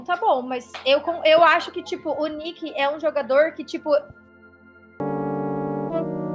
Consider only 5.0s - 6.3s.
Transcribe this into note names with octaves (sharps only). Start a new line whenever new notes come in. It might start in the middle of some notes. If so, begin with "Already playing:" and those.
Already playing: D3 G3 A#3 C#4
D#3 F#3 A#3 D4 E4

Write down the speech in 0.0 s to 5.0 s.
tá bom, mas eu, eu acho que, tipo, o Nick é um jogador que, tipo.